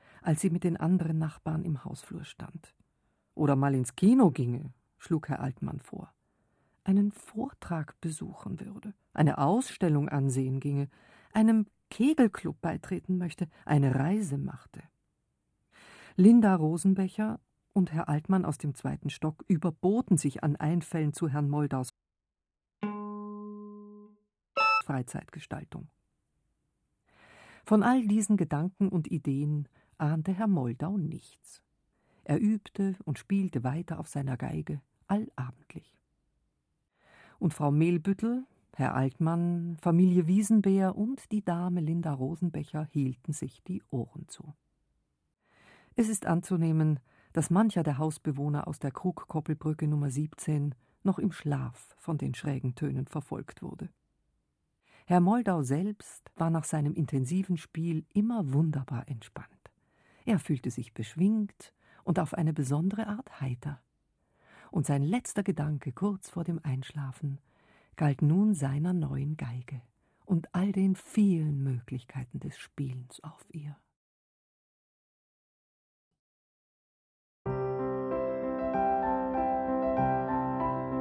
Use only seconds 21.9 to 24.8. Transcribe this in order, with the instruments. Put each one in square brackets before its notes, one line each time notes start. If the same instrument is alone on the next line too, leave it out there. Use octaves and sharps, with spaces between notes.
[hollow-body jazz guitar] G#3
[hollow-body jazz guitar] C#5 A5 [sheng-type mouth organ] E6